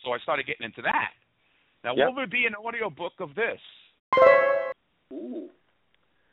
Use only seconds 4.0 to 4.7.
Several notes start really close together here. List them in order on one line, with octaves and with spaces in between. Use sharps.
C6 C5 E5 C#5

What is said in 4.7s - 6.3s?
Ooh.